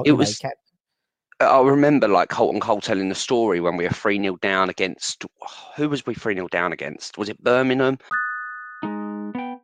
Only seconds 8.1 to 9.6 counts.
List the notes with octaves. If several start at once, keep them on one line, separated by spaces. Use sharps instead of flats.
D#6 F#6 A6
G#3 D#4
B3 G5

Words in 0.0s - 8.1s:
It you know, was- cap- I remember like Carlton Cole telling the story when we were 3 0 down against who was we 3 0 down against? Was it Birmingham?